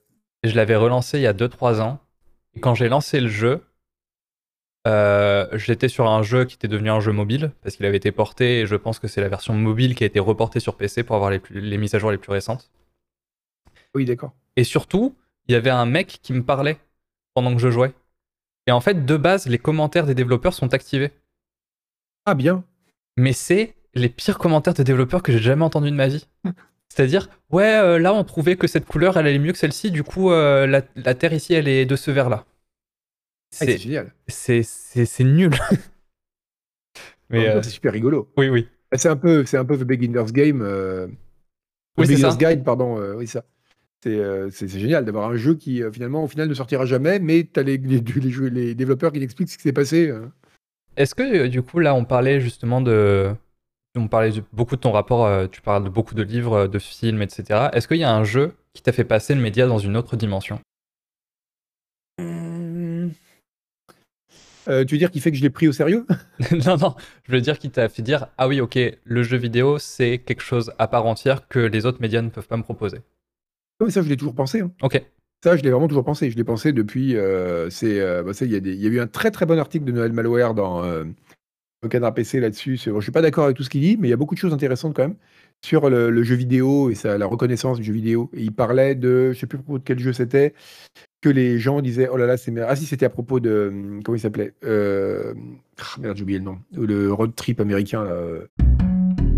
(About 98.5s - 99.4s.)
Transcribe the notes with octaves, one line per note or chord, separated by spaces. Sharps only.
B1
F#3
D#1